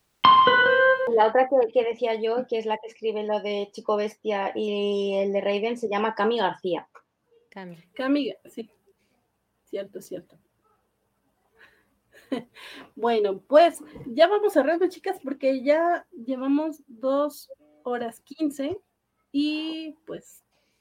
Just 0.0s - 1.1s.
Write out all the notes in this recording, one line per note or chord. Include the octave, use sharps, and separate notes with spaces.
C6
B4
C5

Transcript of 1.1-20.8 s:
y la otra que, que decía yo, que es la que escribe lo de Chico Bestia y el de Raven, se llama Cami García. Cami. Cami, sí. Cierto, cierto. Bueno, pues ya vamos cerrando, chicas, porque ya llevamos dos horas quince y pues,